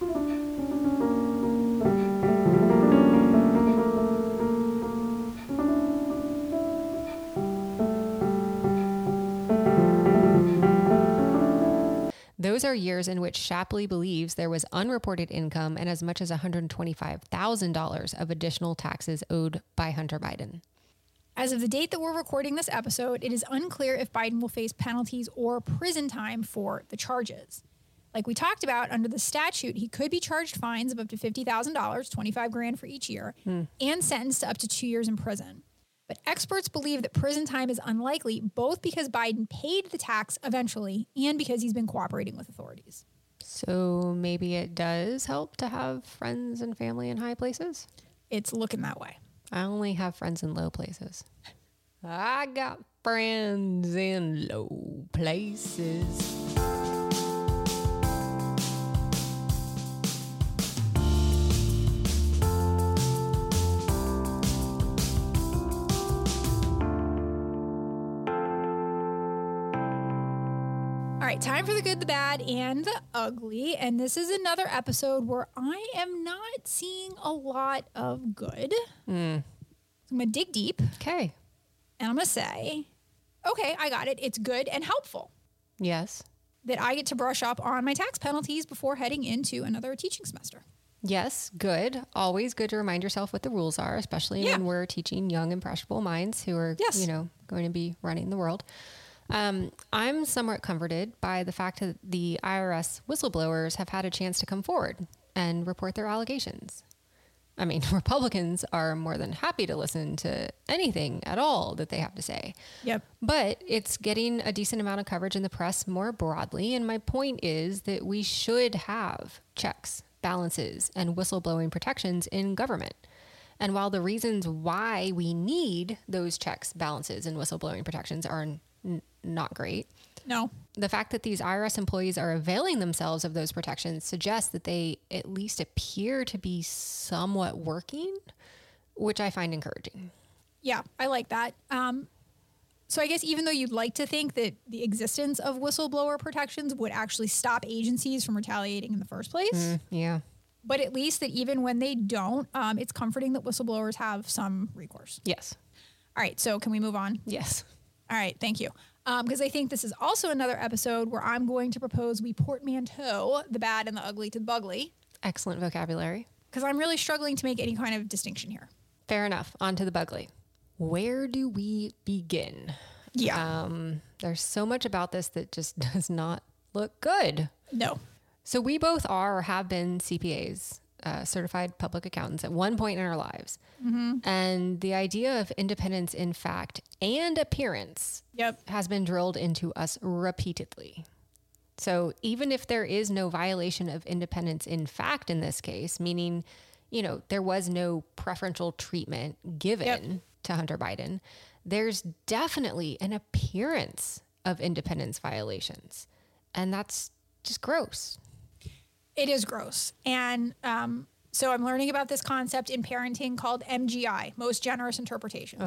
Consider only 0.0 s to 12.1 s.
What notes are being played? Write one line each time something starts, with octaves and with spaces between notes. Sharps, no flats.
F4
E4
D4
C#4
D4
C#4
A#3
A#3
A3
G3
G3
A3
F3
G3
A3
A#3
D4
C#4
A#3
A3
A#3
A3
A#3
A3
A#3
A#3
C#4
D4
E4
D4
E4
E4
G3
A3
G3
G3
G3
A3
G3
F3
G3
A3
G3
F3
F3
G3
G3
A3
C#4
D4
E4
E4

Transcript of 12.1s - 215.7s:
Those are years in which Shapley believes there was unreported income and as much as $125,000 of additional taxes owed by Hunter Biden. As of the date that we're recording this episode, it is unclear if Biden will face penalties or prison time for the charges. Like we talked about under the statute, he could be charged fines of up to $50,000, 25 grand for each year, and sentenced to up to 2 years in prison. But experts believe that prison time is unlikely both because Biden paid the tax eventually and because he's been cooperating with authorities. So maybe it does help to have friends and family in high places? It's looking that way. I only have friends in low places. I got friends in low places. Time for the good, the bad, and the ugly. And this is another episode where I am not seeing a lot of good. So I'm going to dig deep Okay. and I'm going to say, okay, I got it. It's good and helpful Yes. that I get to brush up on my tax penalties before heading into another teaching semester. Yes, good. Always good to remind yourself what the rules are, especially Yeah. when we're teaching young, impressionable minds who are, Yes. you know, going to be running the world. Um, I'm somewhat comforted by the fact that the IRS whistleblowers have had a chance to come forward and report their allegations. I mean, Republicans are more than happy to listen to anything at all that they have to say. Yep. But it's getting a decent amount of coverage in the press more broadly. And my point is that we should have checks, balances, and whistleblowing protections in government. And while the reasons why we need those checks, balances, and whistleblowing protections are n- not great, No. the fact that these IRS employees are availing themselves of those protections suggests that they at least appear to be somewhat working, which I find encouraging. Yeah, I like that. Um, so I guess even though you'd like to think that the existence of whistleblower protections would actually stop agencies from retaliating in the first place, Yeah. but at least that even when they don't, um, it's comforting that whistleblowers have some recourse. Yes. All right, so can we move on? Yes. All right, thank you. Because I think this is also another episode where I'm going to propose we portmanteau the bad and the ugly to the bugly, Excellent vocabulary. because I'm really struggling to make any kind of distinction here. Fair enough. On to the bugly. Where do we begin? Yeah. Um, there's so much about this that just does not look good. no. So we both are or have been CPAs, uh, certified public accountants, at one point in our lives. And the idea of independence in fact and appearance Yep. has been drilled into us repeatedly. So even if there is no violation of independence in fact in this case, meaning, you know, there was no preferential treatment given Yep. to Hunter Biden, there's definitely an appearance of independence violations. And that's just gross. It is gross. And um, so I'm learning about this concept in parenting called MGI, most generous interpretation.